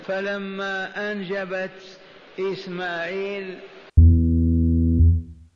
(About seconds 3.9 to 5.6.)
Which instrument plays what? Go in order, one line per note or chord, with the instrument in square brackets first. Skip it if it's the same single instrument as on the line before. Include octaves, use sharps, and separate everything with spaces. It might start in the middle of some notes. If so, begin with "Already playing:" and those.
[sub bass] E2